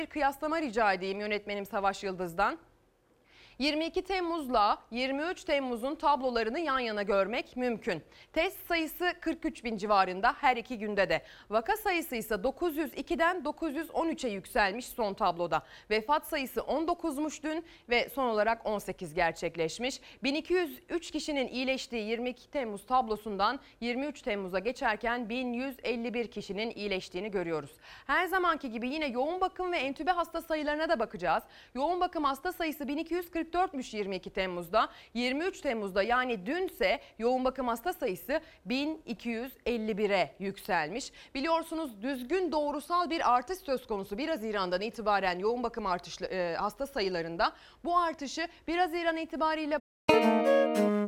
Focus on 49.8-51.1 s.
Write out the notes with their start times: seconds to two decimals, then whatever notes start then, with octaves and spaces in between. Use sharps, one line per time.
50.09 A#3 D#4 A4
50.22 A3
50.45 C#5
50.75 G#3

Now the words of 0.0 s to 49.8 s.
bir kıyaslama rica edeyim yönetmenim Savaş Yıldız'dan. 22 Temmuz'la 23 Temmuz'un tablolarını yan yana görmek mümkün. Test sayısı 43 bin civarında her iki günde de. Vaka sayısı ise 902'den 913'e yükselmiş son tabloda. Vefat sayısı 19'muş dün ve son olarak 18 gerçekleşmiş. 1203 kişinin iyileştiği 22 Temmuz tablosundan 23 Temmuz'a geçerken 1151 kişinin iyileştiğini görüyoruz. Her zamanki gibi yine yoğun bakım ve entübe hasta sayılarına da bakacağız. Yoğun bakım hasta sayısı 1244 44'müş 22 Temmuz'da. 23 Temmuz'da yani dünse yoğun bakım hasta sayısı 1251'e yükselmiş. Biliyorsunuz düzgün doğrusal bir artış söz konusu 1 Haziran'dan itibaren yoğun bakım artış e, hasta sayılarında. Bu artışı 1 Haziran itibariyle